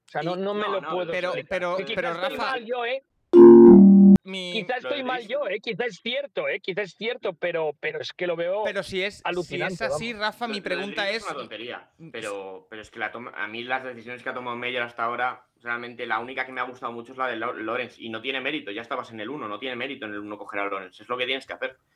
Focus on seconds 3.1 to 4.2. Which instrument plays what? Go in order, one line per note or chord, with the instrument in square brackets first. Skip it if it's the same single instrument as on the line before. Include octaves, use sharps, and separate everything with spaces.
[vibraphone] A#3 C#4 F4
G3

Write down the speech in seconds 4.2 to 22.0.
quizás estoy mal yo, ¿eh? Quizás es cierto, ¿eh? Quizás es cierto, pero, pero es que lo veo Pero si es, alucinante, si es así, Rafa, mi pregunta es... Es una tontería, pero, pero es que la a mí las decisiones que ha tomado Meyer hasta ahora, realmente la única que me ha gustado mucho es la de Lorenz, y no tiene mérito, ya estabas en el 1, no tiene mérito en el 1 coger a Lorenz, es lo que tienes que hacer.